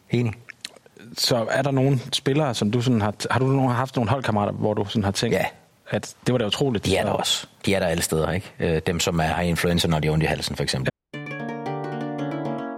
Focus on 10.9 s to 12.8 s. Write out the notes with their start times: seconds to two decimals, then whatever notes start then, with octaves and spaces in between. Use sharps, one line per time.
11.14 D3 D5
11.26 C#5 D5
11.39 A#3
11.49 A#4
11.66 D3 G4
11.84 F#4
11.92 A#3
12.01 D4
12.18 D3 C#4
12.31 E4
12.45 A#3 C#4
12.58 C#4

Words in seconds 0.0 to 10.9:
Enig. Så er der nogle spillere, som du sådan har... Har du nogen- haft nogle holdkammerater, hvor du sådan har tænkt, Ja. at det var da utroligt? De er der Og- også. De er der alle steder, ikke? Øh, Dem, som er, har influenza, når de har ondt i halsen, for eksempel.